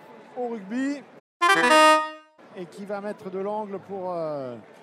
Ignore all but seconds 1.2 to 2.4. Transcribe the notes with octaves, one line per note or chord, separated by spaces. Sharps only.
F4
G4
E3
B3
D#4